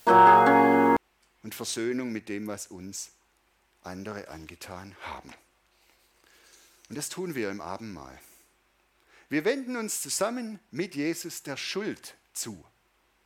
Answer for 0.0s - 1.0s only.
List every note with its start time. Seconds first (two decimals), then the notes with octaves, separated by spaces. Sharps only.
0.07 A#2 F#3 A#3 F#4
0.27 G#4
0.46 C#4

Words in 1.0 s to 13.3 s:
und Versöhnung mit dem, was uns andere angetan haben. Und das tun wir im Abendmahl. Wir wenden uns zusammen mit Jesus der Schuld zu.